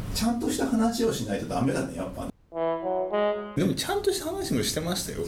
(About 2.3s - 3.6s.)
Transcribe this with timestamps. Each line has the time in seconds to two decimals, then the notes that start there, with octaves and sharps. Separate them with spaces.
2.54 E3
2.83 F#3
3.12 G#3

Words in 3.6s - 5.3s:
でもちゃんとした話もしてましたよ。